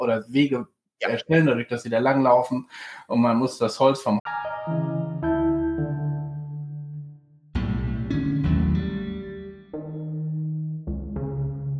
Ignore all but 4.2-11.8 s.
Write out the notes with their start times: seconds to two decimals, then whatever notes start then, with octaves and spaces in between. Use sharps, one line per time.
4.25 G#5 A#5 D6 F6
4.45 D#5
4.67 C#3 E3
5.22 D2 E4 A5 G6
5.78 D3
7.55 B1 A2 C3 G3
8.10 D3 C#4
8.43 A1 D#2 F#3 A3
8.75 G3
9.73 D#3
10.87 C#2
11.16 C#3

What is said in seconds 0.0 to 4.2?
oder Wege ja. erstellen, dadurch, dass sie da langlaufen. Und man muss das Holz vom